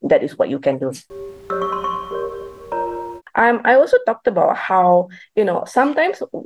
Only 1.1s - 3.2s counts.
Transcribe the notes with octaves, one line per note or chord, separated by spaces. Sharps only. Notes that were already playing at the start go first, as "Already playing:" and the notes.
Already playing: G4 C#5
G4 C#5 E6
C#6
C6
C#6
G4 A#4 C#5
F4 A#4 C#5 A#5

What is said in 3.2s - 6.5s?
Um, I also talked about how you know sometimes